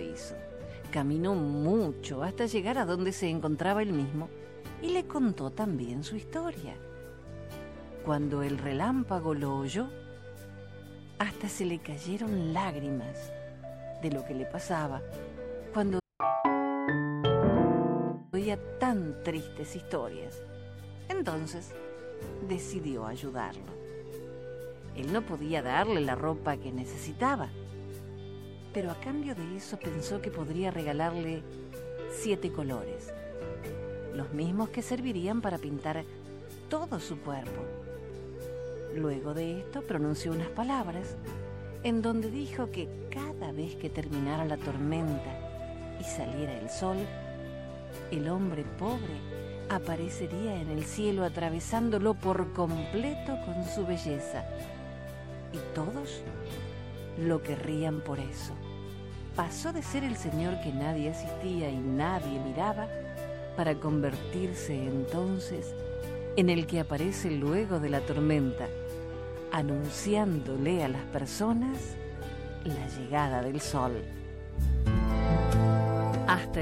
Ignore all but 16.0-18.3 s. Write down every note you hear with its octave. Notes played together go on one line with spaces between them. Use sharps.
E5 G5 A5 C#6 D6
C#4 G#4 F#5 B5
D3 A6
E1 A4 C#5 G7
D#2 A2 G3 D5
D3 F3 A#3 B3 E4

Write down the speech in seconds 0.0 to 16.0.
hizo. Caminó mucho hasta llegar a donde se encontraba él mismo y le contó también su historia. Cuando el relámpago lo oyó, hasta se le cayeron lágrimas de lo que le pasaba cuando